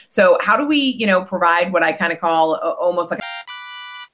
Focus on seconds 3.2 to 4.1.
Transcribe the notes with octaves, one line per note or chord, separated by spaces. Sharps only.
F5 G5 A#5
B5 D6 F#6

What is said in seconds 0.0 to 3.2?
So, how do we, you know, provide what I kind of call a, almost like